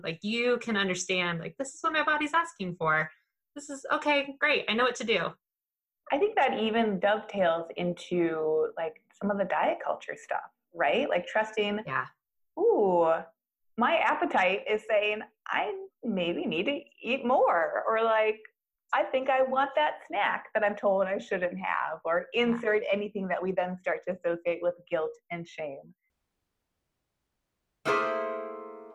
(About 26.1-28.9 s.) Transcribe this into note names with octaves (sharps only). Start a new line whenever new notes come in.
A3 A#3 E4 G#4 B4 C5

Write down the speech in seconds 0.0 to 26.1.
Like you can understand, like, this is what my body's asking for. This is okay, great. I know what to do. I think that even dovetails into like some of the diet culture stuff, right? Like trusting, yeah. Ooh, my appetite is saying I maybe need to eat more, or like I think I want that snack that I'm told I shouldn't have, or insert anything that we then start to associate with guilt and shame.